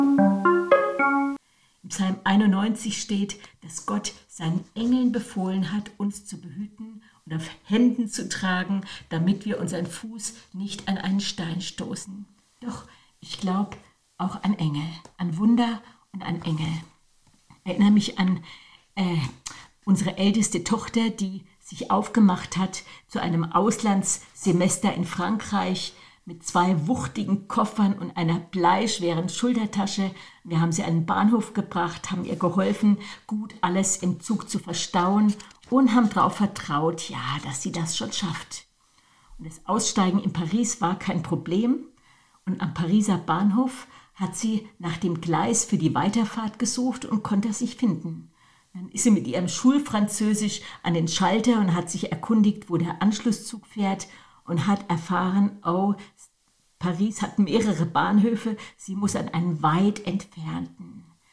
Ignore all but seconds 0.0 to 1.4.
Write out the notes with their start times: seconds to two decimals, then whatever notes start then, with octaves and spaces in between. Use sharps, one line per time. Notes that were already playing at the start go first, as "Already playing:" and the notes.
Already playing: C#4
0.18 G3
0.45 F4
0.71 G#4 C#5
0.99 C#4